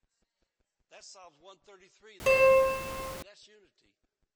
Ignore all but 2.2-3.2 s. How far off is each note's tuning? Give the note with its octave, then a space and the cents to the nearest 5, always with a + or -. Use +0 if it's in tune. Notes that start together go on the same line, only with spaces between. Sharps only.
C5 +25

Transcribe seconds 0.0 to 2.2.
That's Psalms 133.